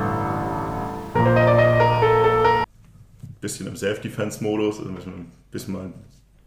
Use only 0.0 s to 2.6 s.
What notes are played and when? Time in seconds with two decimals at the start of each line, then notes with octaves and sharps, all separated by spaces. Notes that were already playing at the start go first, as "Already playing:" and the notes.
Already playing: A1 G2 D3 A4
1.15 A#1 A#2 A#4
1.25 C5
1.36 D#5
1.47 D5
1.58 D#5
1.80 A#4
2.02 A4
2.24 A4
2.44 A#4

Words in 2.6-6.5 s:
bisschen im Self-Defense-Modus, also müssen bisschen mal